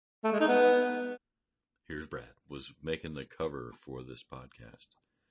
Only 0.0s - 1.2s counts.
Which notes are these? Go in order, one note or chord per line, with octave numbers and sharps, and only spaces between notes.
A3
G#3
D#4
B3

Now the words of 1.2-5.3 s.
Here's Brad was making the cover for this podcast.